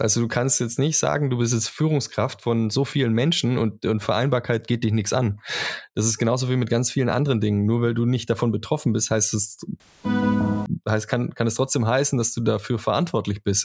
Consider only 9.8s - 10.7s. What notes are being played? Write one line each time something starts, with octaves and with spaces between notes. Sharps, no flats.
G#2 B3 B4
G#2
G#2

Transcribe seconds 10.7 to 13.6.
heißt, kann, kann es trotzdem heißen, dass du dafür verantwortlich bist.